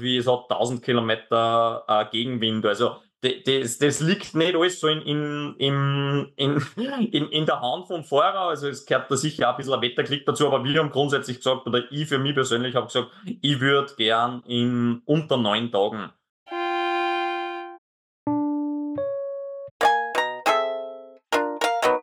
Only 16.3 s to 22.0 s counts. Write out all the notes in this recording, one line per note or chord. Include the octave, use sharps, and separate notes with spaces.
F4 G5
D4
C#5
A#3 D5 G#5
B2 A#5
C4 G#4 A4 E5
D4 F4 A#4
A#4 F5
D#3 F#3 B3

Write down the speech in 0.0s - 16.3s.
wie hat 1000 Kilometer äh, Gegenwind. Also das, das liegt nicht alles so in, in, in, in, in der Hand vom Fahrer. Also es gehört da sicher auch ein bisschen ein Wetterklick dazu, aber wir haben grundsätzlich gesagt, oder ich für mich persönlich habe gesagt, ich würde gern in unter neun Tagen